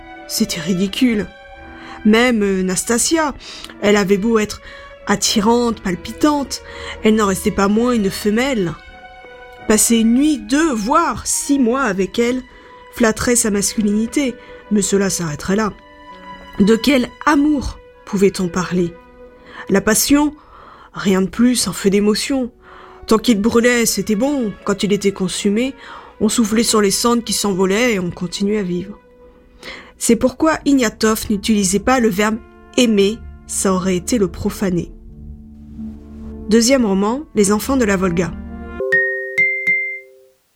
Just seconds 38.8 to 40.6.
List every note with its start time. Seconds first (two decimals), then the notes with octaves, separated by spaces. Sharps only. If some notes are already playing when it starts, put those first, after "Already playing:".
Already playing: G4 C5
38.92 A#6
39.38 C7
39.67 C7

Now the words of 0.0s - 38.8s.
C'était ridicule. Même euh, Nastasia, elle avait beau être attirante, palpitante, elle n'en restait pas moins une femelle. Passer une nuit, deux, voire six mois avec elle flatterait sa masculinité, mais cela s'arrêterait là. De quel amour pouvait-on parler? La passion, Rien de plus, un feu d'émotion. Tant qu'il brûlait, c'était bon. Quand il était consumé, on soufflait sur les cendres qui s'envolaient et on continuait à vivre. C'est pourquoi Ignatov n'utilisait pas le verbe aimer, ça aurait été le profaner. Deuxième roman, Les enfants de la Volga.